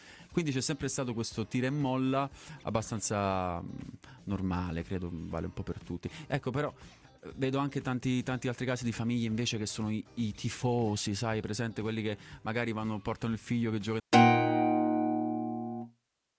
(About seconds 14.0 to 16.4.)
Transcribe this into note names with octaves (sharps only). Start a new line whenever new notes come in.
A#2 D#4 F#5 G5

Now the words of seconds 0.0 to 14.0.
Quindi c'è sempre stato questo tira e molla abbastanza mm, normale, credo vale un po' per tutti. Ecco, però vedo anche tanti, tanti altri casi di famiglie invece che sono i, i tifosi, sai, presente quelli che magari vanno, portano il figlio che gioca